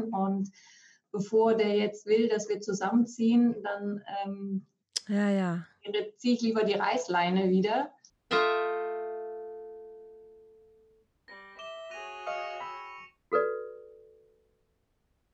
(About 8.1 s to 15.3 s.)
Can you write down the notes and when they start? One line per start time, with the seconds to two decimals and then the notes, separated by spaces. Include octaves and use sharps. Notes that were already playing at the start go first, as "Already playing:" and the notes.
8.31 A3 F4 D#5 E5 G5
11.28 G3 A#6
11.59 E5 D6 E7 G7
11.91 F#4 G#4 C#5 A#6 D#7 F7
12.26 D#5 F5 C#6 D#6 C#7 F7
12.60 G5 B5 E6
13.32 F#4 A4 B4 D5